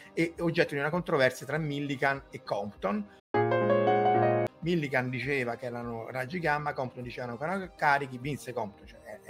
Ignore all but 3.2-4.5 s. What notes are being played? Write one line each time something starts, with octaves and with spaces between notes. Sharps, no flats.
A#2 G#4
C5
G#3
C#5
G#3 F#5
F#5
A#2
D#5